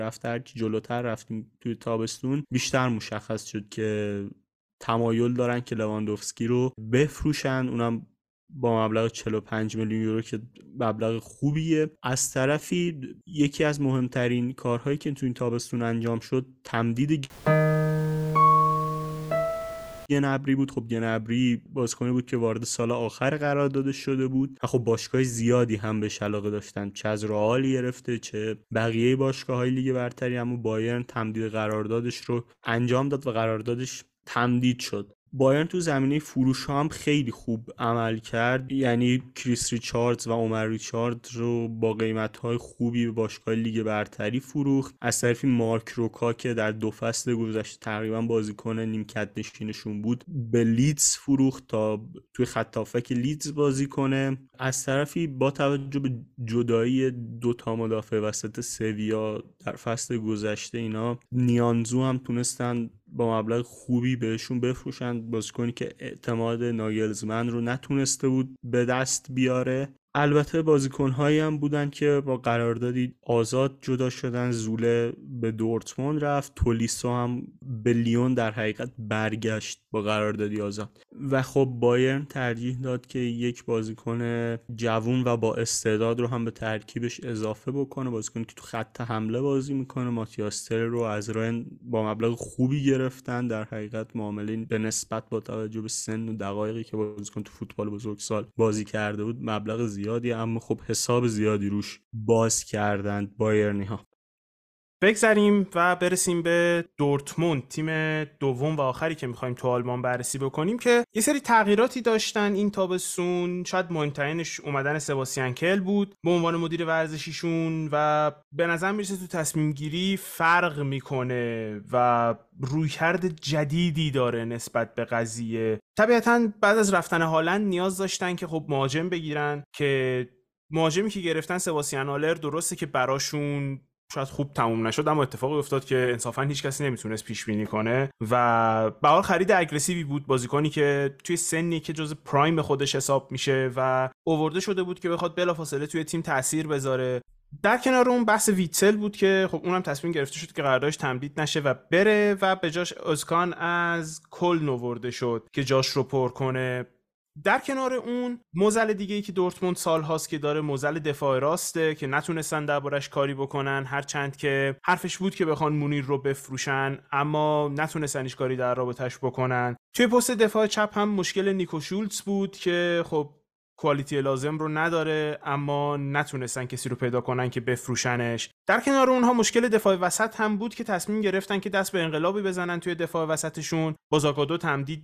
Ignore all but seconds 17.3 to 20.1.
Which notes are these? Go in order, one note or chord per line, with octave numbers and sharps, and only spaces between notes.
D#3
C#6
E5